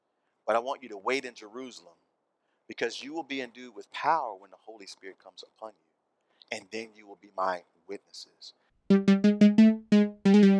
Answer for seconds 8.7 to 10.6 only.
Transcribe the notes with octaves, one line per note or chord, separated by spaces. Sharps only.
G3
G3
G#3
G#3
A3
G#3
G3
G#3
G3